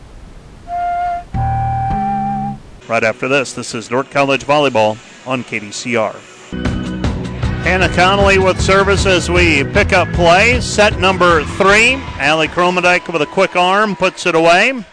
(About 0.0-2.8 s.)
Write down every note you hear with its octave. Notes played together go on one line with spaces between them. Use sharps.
F5
D#1 G5
C#3 G#3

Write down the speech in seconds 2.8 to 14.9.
right after this. This is Dordt College Volleyball on KDCR. Hannah Connolly with service as we pick up play. Set number three. Allie Kromendijk with a quick arm puts it away.